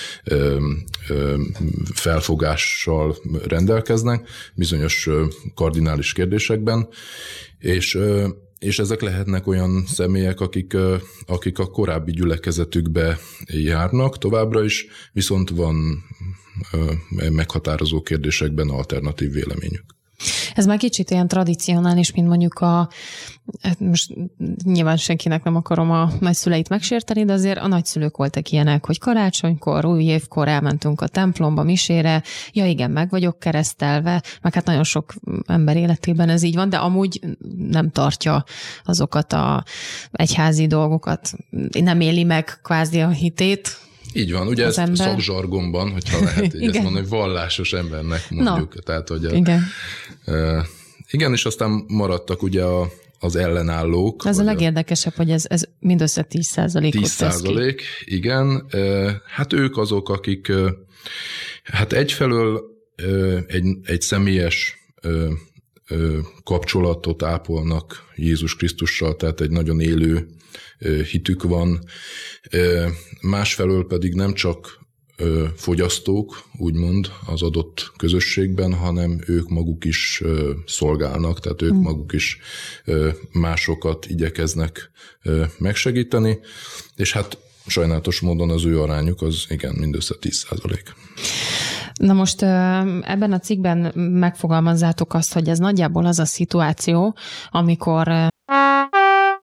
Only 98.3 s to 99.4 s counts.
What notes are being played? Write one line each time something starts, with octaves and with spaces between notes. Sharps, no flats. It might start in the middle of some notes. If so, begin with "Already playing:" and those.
C#4
G4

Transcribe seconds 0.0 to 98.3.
ö, ö, felfogással rendelkeznek bizonyos kardinális kérdésekben, és és ezek lehetnek olyan személyek, akik, akik a korábbi gyülekezetükbe járnak továbbra is, viszont van meghatározó kérdésekben alternatív véleményük. Ez már kicsit ilyen tradicionális, mint mondjuk a, hát most nyilván senkinek nem akarom a nagyszüleit megsérteni, de azért a nagyszülők voltak ilyenek, hogy karácsonykor, új évkor elmentünk a templomba, misére, ja igen, meg vagyok keresztelve, meg hát nagyon sok ember életében ez így van, de amúgy nem tartja azokat a egyházi dolgokat, nem éli meg kvázi a hitét, így van, ugye ez ember... szakzsargonban, hogyha lehet így ezt mondani, hogy vallásos embernek mondjuk. No. Tehát, hogy a, igen. Uh, igen, és aztán maradtak ugye a, az ellenállók. Ez a legérdekesebb, a, hogy ez, ez mindössze 10 százalékot 10 százalék, igen. Uh, hát ők azok, akik uh, hát egyfelől uh, egy, egy személyes kapcsolatot ápolnak Jézus Krisztussal, tehát egy nagyon élő hitük van. Másfelől pedig nem csak fogyasztók, úgymond az adott közösségben, hanem ők maguk is szolgálnak, tehát ők mm. maguk is másokat igyekeznek megsegíteni, és hát sajnálatos módon az ő arányuk az igen, mindössze 10 százalék. Na most ebben a cikkben megfogalmazzátok azt, hogy ez nagyjából az a szituáció, amikor